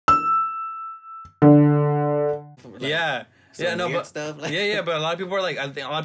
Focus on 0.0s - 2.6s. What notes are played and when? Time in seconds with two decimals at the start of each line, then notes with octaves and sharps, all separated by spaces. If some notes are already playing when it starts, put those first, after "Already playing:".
0.08 E6
1.42 D3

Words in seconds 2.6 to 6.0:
like, yeah. Some Yeah, no, weird but stuff. Like, yeah, yeah, but a lot of people are like, I think a lot of